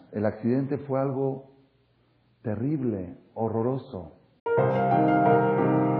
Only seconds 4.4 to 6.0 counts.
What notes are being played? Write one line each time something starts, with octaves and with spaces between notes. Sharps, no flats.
A#4
C2 C5
F5
C3 D#3 G5
F5
C2 A#4
C3 D#3 G4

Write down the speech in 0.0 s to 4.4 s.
El accidente fue algo terrible, horroroso.